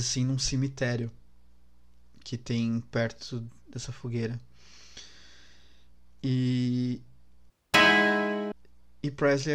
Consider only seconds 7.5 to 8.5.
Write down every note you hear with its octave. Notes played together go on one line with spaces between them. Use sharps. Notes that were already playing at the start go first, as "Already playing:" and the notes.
G#3 D#4 E4 E5 F#5 G#5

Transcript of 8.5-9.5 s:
E Presley